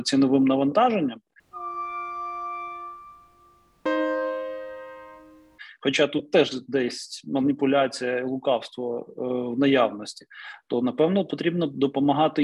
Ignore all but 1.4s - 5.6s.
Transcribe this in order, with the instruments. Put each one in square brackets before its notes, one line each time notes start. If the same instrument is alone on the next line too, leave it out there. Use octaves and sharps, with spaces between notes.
[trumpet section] F4 D6
[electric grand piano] D#4 C5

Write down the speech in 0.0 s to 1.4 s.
ціновим навантаженням,